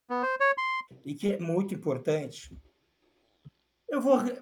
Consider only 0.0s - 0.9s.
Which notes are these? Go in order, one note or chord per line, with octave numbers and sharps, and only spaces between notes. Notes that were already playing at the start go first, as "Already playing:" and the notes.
B3
C5
C#5
C6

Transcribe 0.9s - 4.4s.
e que é muito importante. Eu vou.